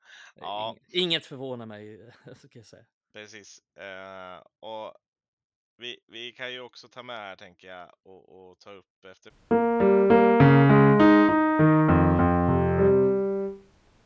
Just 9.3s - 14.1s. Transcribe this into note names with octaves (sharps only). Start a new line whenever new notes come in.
A#3
G3
A#3
C#3
G#3
D#4
D#4
D#3
F2
F2
C3
G3